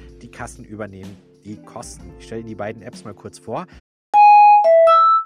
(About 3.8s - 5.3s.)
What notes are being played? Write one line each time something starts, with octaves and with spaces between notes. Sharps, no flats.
G#5
E5
E6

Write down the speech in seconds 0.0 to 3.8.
die Kassen übernehmen die Kosten. Ich stelle die beiden Apps mal kurz vor.